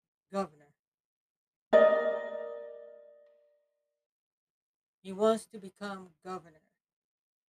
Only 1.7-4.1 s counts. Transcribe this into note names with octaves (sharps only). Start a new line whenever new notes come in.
A#4 D5 D#5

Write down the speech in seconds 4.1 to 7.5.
He wants to become governor.